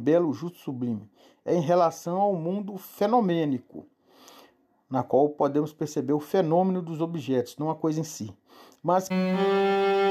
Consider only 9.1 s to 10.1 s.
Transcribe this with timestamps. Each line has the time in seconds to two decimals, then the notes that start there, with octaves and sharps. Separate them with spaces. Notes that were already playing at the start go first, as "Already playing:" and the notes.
Already playing: F#3
9.36 G3